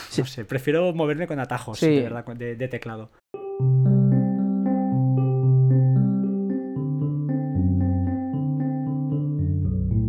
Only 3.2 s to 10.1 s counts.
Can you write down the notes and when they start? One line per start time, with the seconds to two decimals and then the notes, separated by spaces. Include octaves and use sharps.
3.34 G4
3.60 C3
3.86 G3
4.12 C4
4.39 G3
4.66 C4
4.92 C3
5.18 G4
5.43 C3
5.71 C4
5.96 G3
6.24 G4
6.50 C4
6.76 D3
7.02 D3
7.29 C4
7.55 F#2
7.80 C4
8.07 C4
8.34 D3
8.60 C4
8.86 D3
9.12 D3
9.38 F#2
9.65 B1
9.91 A2